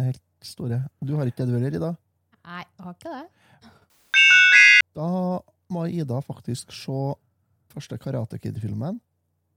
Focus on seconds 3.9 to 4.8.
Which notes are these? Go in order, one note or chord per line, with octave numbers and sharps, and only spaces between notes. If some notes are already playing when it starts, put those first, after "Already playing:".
G6 C#7 E7 F7
F#6
G#6 B6 C7 D#7